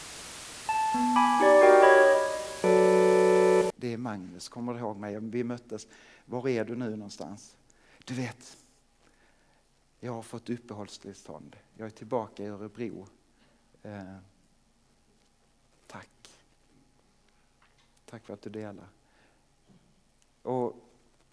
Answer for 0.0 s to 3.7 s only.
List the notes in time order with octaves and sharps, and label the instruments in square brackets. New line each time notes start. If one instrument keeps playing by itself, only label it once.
[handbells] A5
B3
G#5 B5 D6
D#4 G4 D5
F#4 G4 A#4 D#5 G5
C#5 D#5 B5 G#6
[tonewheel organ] F#3 A4 B4 D5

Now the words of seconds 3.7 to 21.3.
det är Magnus, kommer du ihåg mig? Vi möttes. Var är du nu någonstans? Du vet, jag har fått uppehållstillstånd. Jag är tillbaka i Örebro. Eh, tack. Tack för att du delar. Och